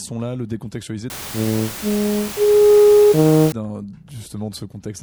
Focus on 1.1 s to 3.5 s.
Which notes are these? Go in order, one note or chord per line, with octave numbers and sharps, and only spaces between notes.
A2
G#3
G#4
D#3